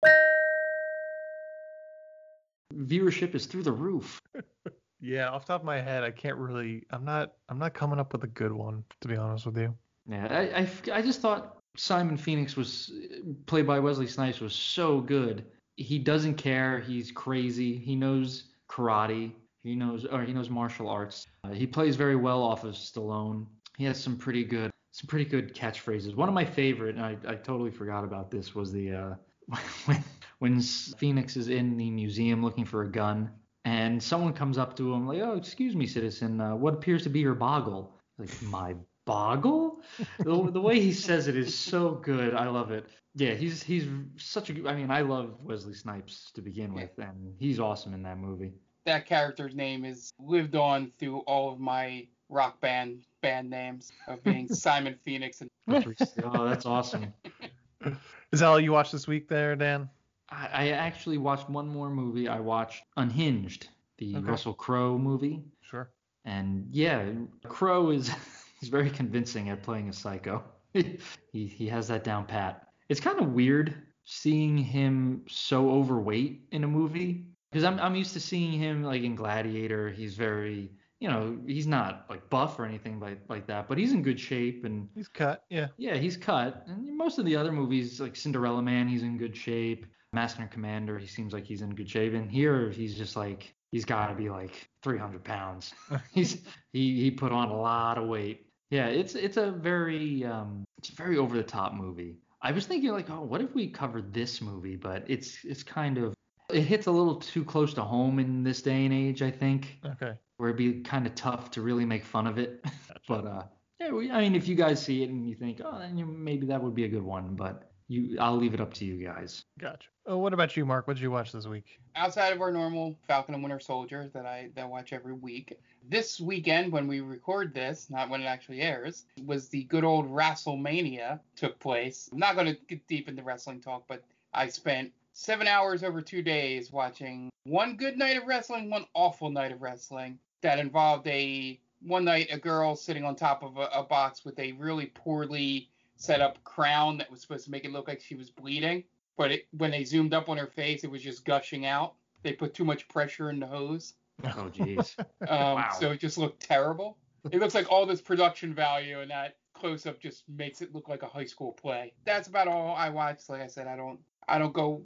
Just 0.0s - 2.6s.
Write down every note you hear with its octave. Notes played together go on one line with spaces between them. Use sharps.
D#5 G6 A#6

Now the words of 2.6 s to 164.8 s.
Viewership is through the roof. Yeah, off the top of my head, I can't really. I'm not. I'm not coming up with a good one, to be honest with you. Yeah, I, I, I just thought Simon Phoenix was played by Wesley Snipes was so good. He doesn't care. He's crazy. He knows karate. He knows or he knows martial arts. Uh, he plays very well off of Stallone. He has some pretty good some pretty good catchphrases. One of my favorite, and I, I totally forgot about this, was the uh, when when Phoenix is in the museum looking for a gun, and someone comes up to him like, "Oh, excuse me, citizen, uh, what appears to be your boggle?" Like my boggle? the, the way he says it is so good. I love it. Yeah, he's he's such a. I mean, I love Wesley Snipes to begin with, and he's awesome in that movie. That character's name is lived on through all of my rock band band names of being Simon Phoenix and oh, that's awesome. Is that all you watched this week, there, Dan? I, I actually watched one more movie. I watched Unhinged, the Okay. Russell Crowe movie. Sure. And yeah, Crowe is he's very convincing at playing a psycho. he he has that down pat. It's kind of weird seeing him so overweight in a movie because I'm I'm used to seeing him like in Gladiator. He's very you know he's not like buff or anything like like that, but he's in good shape and He's cut. Yeah. yeah, he's cut. And most of the other movies, like Cinderella Man, he's in good shape. Master and Commander, he seems like he's in good shape. And here, he's just like he's got to be like 300 pounds. he's he he put on a lot of weight. Yeah, it's it's a very um it's a very over the top movie. I was thinking like, oh, what if we covered this movie? But it's it's kind of it hits a little too close to home in this day and age. I think Okay. Where it'd be kind of tough to really make fun of it. but uh, yeah, we, I mean, if you guys see it and you think, oh, then you, maybe that would be a good one. But you, I'll leave it up to you guys. Gotcha. Oh, what about you, Mark? What did you watch this week? outside of our normal Falcon and Winter Soldier that I that I watch every week. This weekend when we record this, not when it actually airs, was the good old WrestleMania took place. I'm not going to get deep into wrestling talk, but I spent seven hours over two days watching one good night of wrestling, one awful night of wrestling that involved a one night a girl sitting on top of a, a box with a really poorly set up crown that was supposed to make it look like she was bleeding but it, when they zoomed up on her face, it was just gushing out. They put too much pressure in the hose, Oh, jeez. um, Wow. so it just looked terrible. It looks like all this production value, and that close up just makes it look like a high school play. That's about all I watched. Like I said, I don't, I don't go.